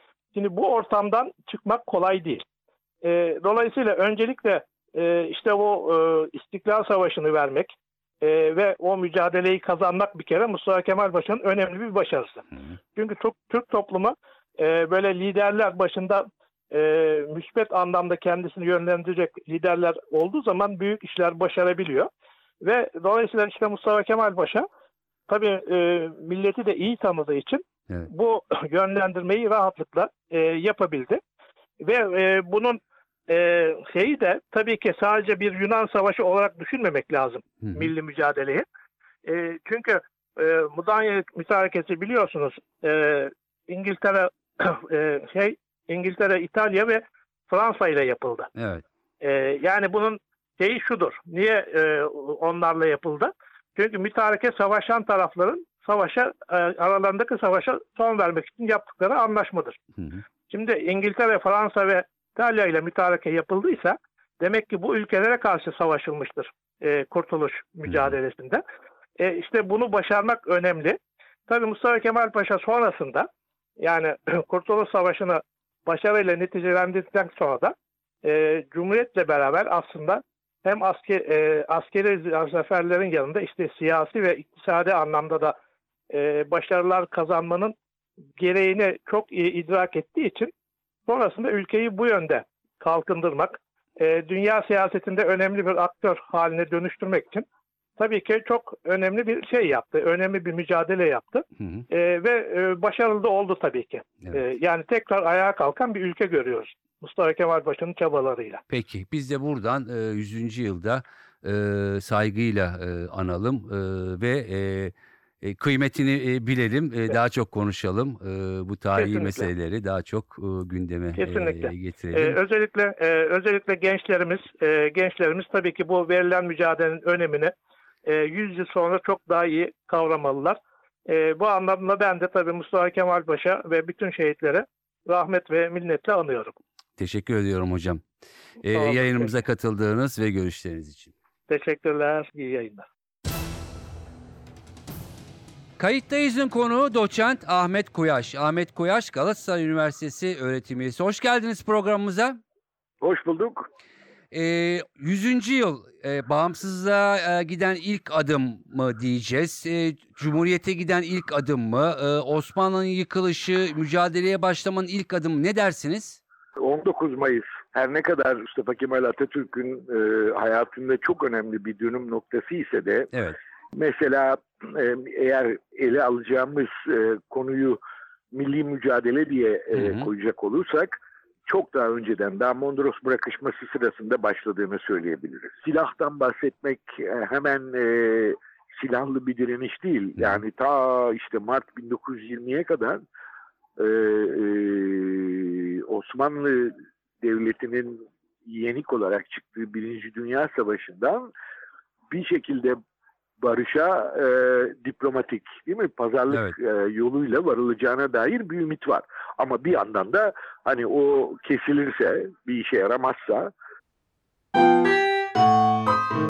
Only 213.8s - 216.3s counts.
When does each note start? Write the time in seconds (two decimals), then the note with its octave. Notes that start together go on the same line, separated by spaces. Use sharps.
214.54 F3 B3 F4 G5
214.85 G4 G#6
215.35 A2 F#5
215.86 C5 B5 D#6
216.10 A2 D#3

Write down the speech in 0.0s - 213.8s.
Şimdi bu ortamdan çıkmak kolay değil. E, dolayısıyla öncelikle e, işte o e, İstiklal Savaşı'nı vermek e, ve o mücadeleyi kazanmak bir kere Mustafa Kemal Paşa'nın önemli bir başarısı. Hı hı. Çünkü Türk, Türk toplumu e, böyle liderler başında e, müspet anlamda kendisini yönlendirecek liderler olduğu zaman büyük işler başarabiliyor. Ve dolayısıyla işte Mustafa Kemal Paşa tabii e, milleti de iyi tanıdığı için Evet. bu yönlendirmeyi rahatlıkla e, yapabildi. Ve e, bunun e, şeyi de tabii ki sadece bir Yunan Savaşı olarak düşünmemek lazım Hı hı. milli mücadeleyi. E, çünkü e, Mudanya mütarekesi biliyorsunuz e, İngiltere e, şey İngiltere, İtalya ve Fransa ile yapıldı. Evet. E, yani bunun şeyi şudur. Niye e, onlarla yapıldı? Çünkü mütareke savaşan tarafların savaşa e, aralarındaki savaşa son vermek için yaptıkları anlaşmadır. Hı hı. Şimdi İngiltere, Fransa ve İtalya ile mütareke yapıldıysa demek ki bu ülkelere karşı savaşılmıştır e, kurtuluş mücadelesinde. E, işte bunu başarmak önemli. Tabii Mustafa Kemal Paşa sonrasında yani Kurtuluş Savaşı'nı başarıyla neticelendirdikten sonra da e, Cumhuriyet'le beraber aslında hem asker, e, askeri zaferlerin yanında işte siyasi ve iktisadi anlamda da e, başarılar kazanmanın gereğini çok iyi idrak ettiği için sonrasında ülkeyi bu yönde kalkındırmak, e, dünya siyasetinde önemli bir aktör haline dönüştürmek için tabii ki çok önemli bir şey yaptı. Önemli bir mücadele yaptı. Hı hı. E, ve e, başarılı da oldu tabii ki. Evet. E, yani tekrar ayağa kalkan bir ülke görüyoruz. Mustafa Kemal Paşa'nın çabalarıyla. Peki biz de buradan e, 100. yılda e, saygıyla e, analım e, ve e, e, kıymetini e, bilelim, e, daha çok konuşalım. E, bu tarihi Kesinlikle. meseleleri daha çok e, gündeme e, Kesinlikle. getirelim. Ee, özellikle e, özellikle gençlerimiz e, gençlerimiz tabii ki bu verilen mücadelenin önemini e, 100 yıl sonra çok daha iyi kavramalılar. E, bu anlamda ben de tabii Mustafa Kemal Paşa ve bütün şehitlere rahmet ve minnetle anıyorum. Teşekkür ediyorum hocam. E, olun. yayınımıza katıldığınız ve görüşleriniz için. Teşekkürler, iyi yayınlar. Kayıttayız'ın konuğu doçent Ahmet Kuyaş. Ahmet Kuyaş Galatasaray Üniversitesi öğretim üyesi. Hoş geldiniz programımıza. Hoş bulduk. Ee, 100. yıl e, bağımsızlığa e, giden ilk adım mı diyeceğiz? E, Cumhuriyete giden ilk adım mı? E, Osmanlı'nın yıkılışı, mücadeleye başlamanın ilk adımı ne dersiniz? 19 Mayıs her ne kadar Mustafa Kemal Atatürk'ün e, hayatında çok önemli bir dönüm noktası ise de Evet. mesela e, eğer ele alacağımız e, konuyu milli mücadele diye e, Hı hı. koyacak olursak çok daha önceden daha Mondros bırakışması sırasında başladığını söyleyebiliriz. Silahtan bahsetmek e, hemen e, silahlı bir direniş değil. Yani ta işte Mart 1920'ye kadar e, e, Osmanlı Devleti'nin yenik olarak çıktığı Birinci Dünya Savaşı'ndan bir şekilde barışa e, diplomatik değil mi pazarlık e, yoluyla varılacağına dair bir ümit var. Ama bir yandan da hani o kesilirse bir işe yaramazsa